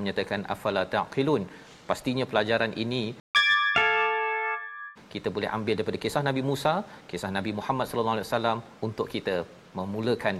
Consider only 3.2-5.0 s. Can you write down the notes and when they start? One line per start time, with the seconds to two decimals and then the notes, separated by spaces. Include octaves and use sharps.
3.35 D6 G#6 A6
3.76 A4 F5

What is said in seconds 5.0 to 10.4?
kita boleh ambil daripada kisah Nabi Musa kisah Nabi Muhammad sallallahu alaihi wasallam untuk kita memulakan